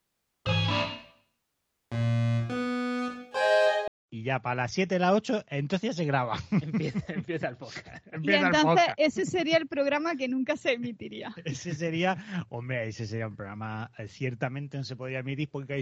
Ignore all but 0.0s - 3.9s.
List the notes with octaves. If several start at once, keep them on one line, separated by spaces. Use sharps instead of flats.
G#2 E3 C5 G#5
G#1 A#3 D4 E4 D5
A#2
B3
G#4 C5 D#5 G5 G#5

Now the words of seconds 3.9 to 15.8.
y ya para las 7, las 8, entonces ya se graba. Empieza, empieza el podcast. Y Empieza entonces podcast. ese sería el programa que nunca se emitiría. Ese sería, hombre, ese sería un programa eh, ciertamente no se podría emitir porque ahí